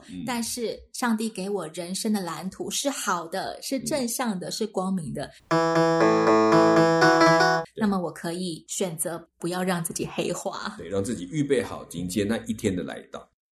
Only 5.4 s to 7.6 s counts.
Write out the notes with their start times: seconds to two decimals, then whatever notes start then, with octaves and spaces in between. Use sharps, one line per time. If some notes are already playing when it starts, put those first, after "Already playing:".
5.51 E3
5.75 E3
6.01 A2
6.27 A2
6.52 E3
6.76 E3
7.02 E3 F#4
7.21 E4
7.26 E3
7.40 F#4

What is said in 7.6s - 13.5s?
那么我可以选择不要让自己黑化，对，让自己预备好迎接那一天的来到。